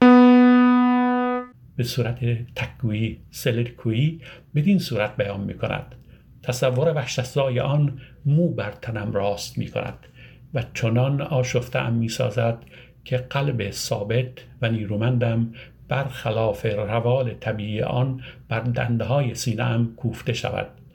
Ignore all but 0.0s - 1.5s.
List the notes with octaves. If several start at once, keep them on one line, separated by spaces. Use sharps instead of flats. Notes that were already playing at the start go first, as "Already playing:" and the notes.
B3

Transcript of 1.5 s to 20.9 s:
به صورت تکگویی سلرکویی بدین صورت بیان می کند تصور وحشتزای آن مو بر تنم راست می کند و چنان آشفته ام می سازد که قلب ثابت و نیرومندم برخلاف روال طبیعی آن بر دنده های سینه کوفته شود.